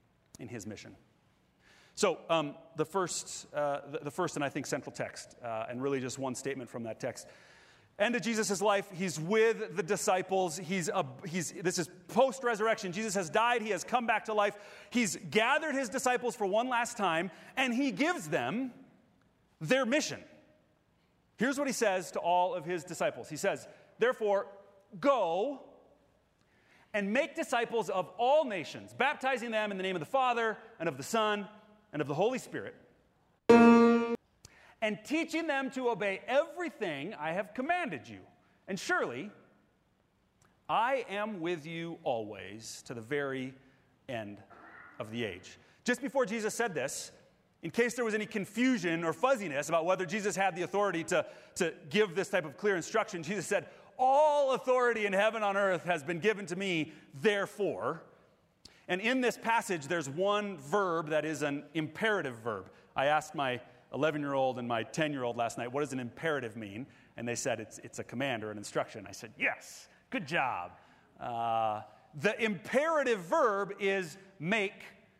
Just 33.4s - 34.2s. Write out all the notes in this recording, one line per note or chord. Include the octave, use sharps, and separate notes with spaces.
A#3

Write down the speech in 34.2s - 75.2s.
and teaching them to obey everything I have commanded you. And surely, I am with you always to the very end of the age. Just before Jesus said this, in case there was any confusion or fuzziness about whether Jesus had the authority to, to give this type of clear instruction, Jesus said, All authority in heaven on earth has been given to me, therefore. And in this passage, there's one verb that is an imperative verb. I asked my 11 year old and my 10 year old last night, what does an imperative mean? And they said it's, it's a command or an instruction. I said, yes, good job. Uh, the imperative verb is make